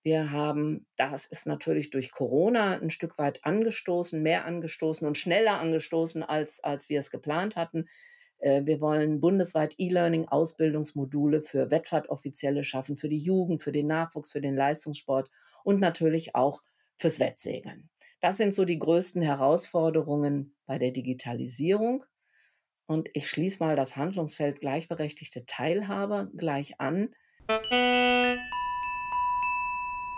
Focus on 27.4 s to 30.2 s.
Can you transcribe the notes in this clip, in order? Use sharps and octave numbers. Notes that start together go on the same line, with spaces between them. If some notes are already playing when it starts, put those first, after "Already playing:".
A3
F#7
B3
E7
A6
B5
E7
B5
E7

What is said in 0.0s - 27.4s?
Wir haben, das ist natürlich durch Corona ein Stück weit angestoßen, mehr angestoßen und schneller angestoßen, als, als wir es geplant hatten. Äh, wir wollen bundesweit E-Learning-Ausbildungsmodule für Wettfahrtoffizielle schaffen, für die Jugend, für den Nachwuchs, für den Leistungssport und natürlich auch fürs Wettsegeln. Das sind so die größten Herausforderungen bei der Digitalisierung. Und ich schließe mal das Handlungsfeld gleichberechtigte Teilhabe gleich an.